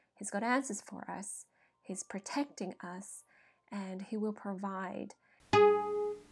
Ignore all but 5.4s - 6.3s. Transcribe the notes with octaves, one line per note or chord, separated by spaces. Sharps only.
G#4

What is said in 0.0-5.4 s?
He's got answers for us. He's protecting us. And He will provide